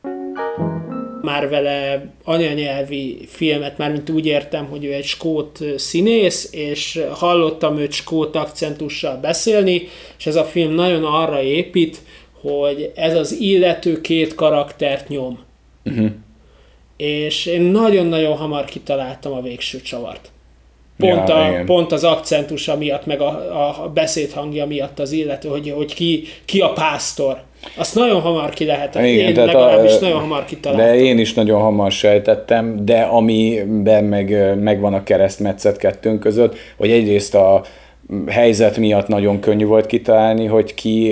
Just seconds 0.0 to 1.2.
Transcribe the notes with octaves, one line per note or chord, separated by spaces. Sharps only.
C#4 F#4
A#4 D#5 G#5 D6 F#6
F#2 E3 G#3
A#3 C4 E6